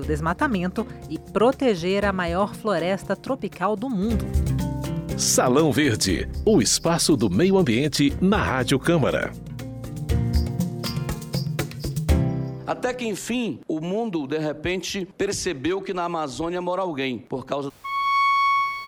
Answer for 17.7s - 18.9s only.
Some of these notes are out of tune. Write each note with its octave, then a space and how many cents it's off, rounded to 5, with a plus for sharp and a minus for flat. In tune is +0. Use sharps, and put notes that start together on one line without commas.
C#6 +0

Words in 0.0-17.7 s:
o desmatamento e proteger a maior floresta tropical do mundo. Salão Verde, o espaço do meio ambiente na Rádio Câmara. Até que enfim, o mundo de repente percebeu que na Amazônia mora alguém por causa